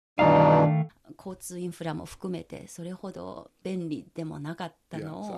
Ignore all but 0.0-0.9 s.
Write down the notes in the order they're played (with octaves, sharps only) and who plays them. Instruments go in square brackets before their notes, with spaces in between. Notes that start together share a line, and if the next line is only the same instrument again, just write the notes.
[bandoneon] G2 B2 E3 [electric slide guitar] D#3 A3 F5 [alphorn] D4 [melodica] D#4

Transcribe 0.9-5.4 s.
交通インフラも含めてそれほど便利でもなかったのを。